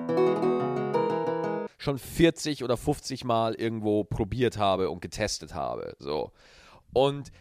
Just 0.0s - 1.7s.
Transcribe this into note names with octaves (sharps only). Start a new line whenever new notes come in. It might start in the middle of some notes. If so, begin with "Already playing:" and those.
Already playing: E2
E3
F#4
G#3
G#4
E2 F#4
C#3
G#3
E3 A#4
E3
E3
G#3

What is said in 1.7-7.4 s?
schon 40 oder 50 Mal irgendwo probiert habe und getestet habe. So. Und